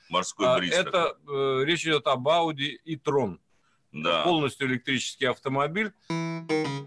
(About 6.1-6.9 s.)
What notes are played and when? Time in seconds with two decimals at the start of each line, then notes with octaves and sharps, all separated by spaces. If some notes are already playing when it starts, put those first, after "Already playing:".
Already playing: E3
6.50 D#3
6.65 C#3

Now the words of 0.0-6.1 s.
Морской бриз. А это э, речь идет об Audi и Трон. Да. полностью электрический автомобиль.